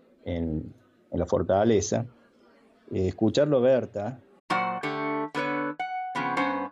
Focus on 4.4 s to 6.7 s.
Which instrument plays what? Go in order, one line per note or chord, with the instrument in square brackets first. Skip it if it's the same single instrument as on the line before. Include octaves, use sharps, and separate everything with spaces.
[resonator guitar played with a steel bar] A#2 F#3 F#4 C5 D5 F#5
D3 A3 G4
D3 B3 B4 C#5
F#5
C#3 F3 B3 C4
G2 B3 C#4 C5 A#5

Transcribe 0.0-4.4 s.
en, la Fortaleza, eh, escucharlo Berta